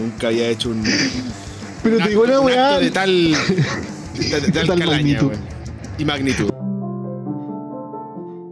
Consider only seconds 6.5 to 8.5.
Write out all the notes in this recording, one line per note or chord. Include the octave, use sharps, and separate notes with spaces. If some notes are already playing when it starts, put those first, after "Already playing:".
Already playing: C3
G3
F4
C5
D3
A3
C4
A4
F3